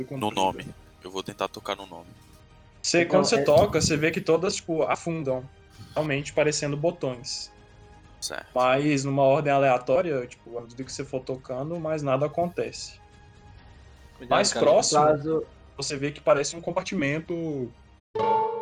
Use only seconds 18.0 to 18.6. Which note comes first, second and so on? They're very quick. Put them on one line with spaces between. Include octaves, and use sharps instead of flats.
A4 C#5 A#4